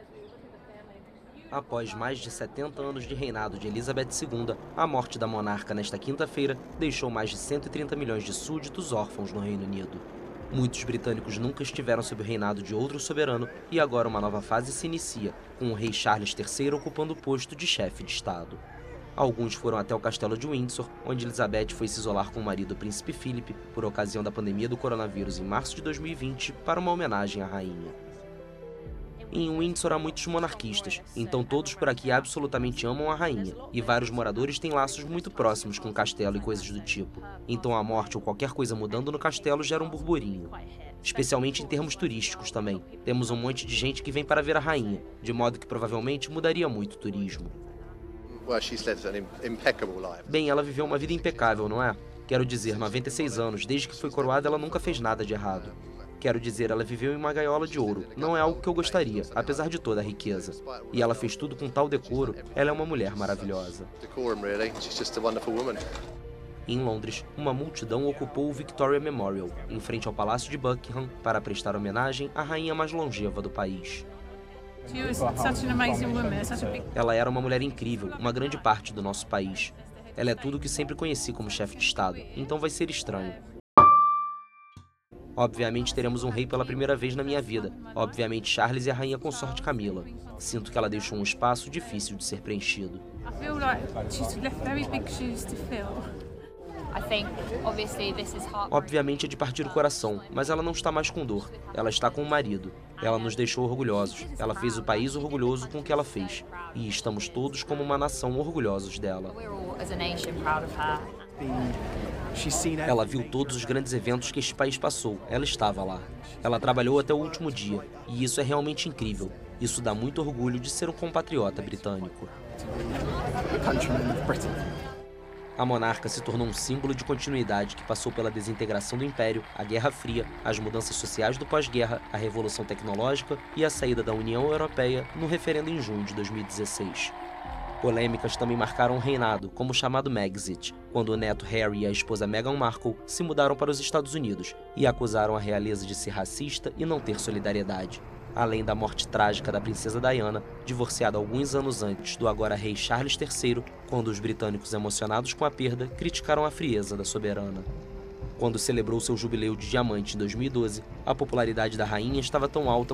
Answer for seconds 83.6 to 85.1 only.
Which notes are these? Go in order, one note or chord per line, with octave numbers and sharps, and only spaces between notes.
D6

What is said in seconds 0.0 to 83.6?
Após mais de 70 anos de reinado de Elizabeth II, a morte da monarca nesta quinta-feira deixou mais de 130 milhões de súditos órfãos no Reino Unido. Muitos britânicos nunca estiveram sob o reinado de outro soberano e agora uma nova fase se inicia, com o rei Charles III ocupando o posto de chefe de Estado. Alguns foram até o castelo de Windsor, onde Elizabeth foi se isolar com o marido Príncipe Philip por ocasião da pandemia do coronavírus em março de 2020 para uma homenagem à rainha. Em Windsor há muitos monarquistas, então todos por aqui absolutamente amam a rainha, e vários moradores têm laços muito próximos com o castelo e coisas do tipo. Então a morte ou qualquer coisa mudando no castelo gera um burburinho. Especialmente em termos turísticos também. Temos um monte de gente que vem para ver a rainha, de modo que provavelmente mudaria muito o turismo. Bem, ela viveu uma vida impecável, não é? Quero dizer, 96 anos, desde que foi coroada, ela nunca fez nada de errado. Quero dizer, ela viveu em uma gaiola de ouro. Não é algo que eu gostaria, apesar de toda a riqueza. E ela fez tudo com tal decoro. Ela é uma mulher maravilhosa. Em Londres, uma multidão ocupou o Victoria Memorial, em frente ao Palácio de Buckingham, para prestar homenagem à rainha mais longeva do país. Ela era uma mulher incrível, uma grande parte do nosso país. Ela é tudo o que sempre conheci como chefe de Estado, então vai ser estranho.